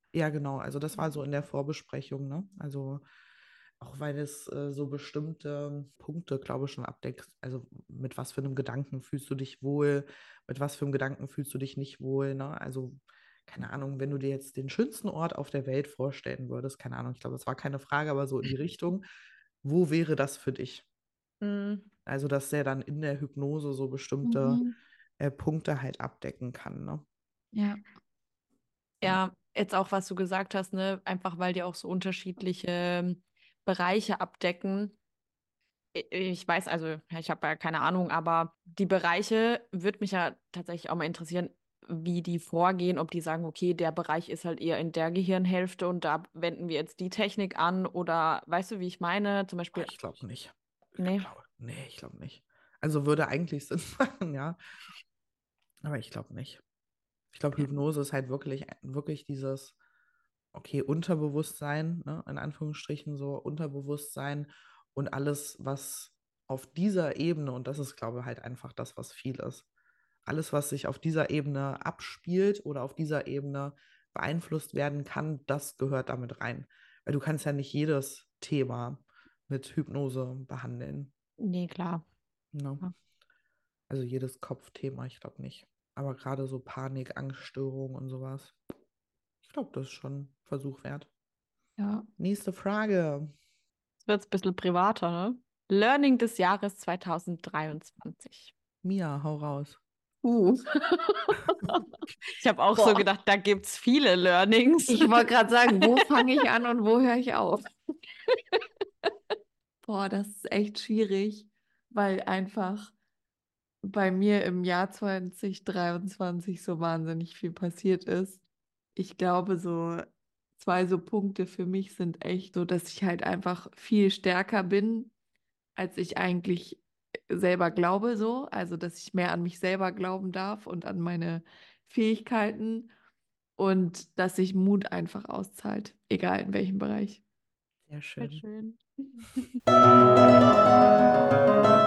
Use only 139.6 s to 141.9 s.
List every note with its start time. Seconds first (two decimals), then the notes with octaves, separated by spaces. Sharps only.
139.67 B2 E5
139.83 B2
140.00 G#3
140.16 B3 E5
140.28 E2 E5
140.41 D5
140.49 G#3 E5
140.65 E2 F#5
140.82 G#3
140.98 E2
141.14 C#3
141.31 C#3
141.47 G#3
141.63 A3 E5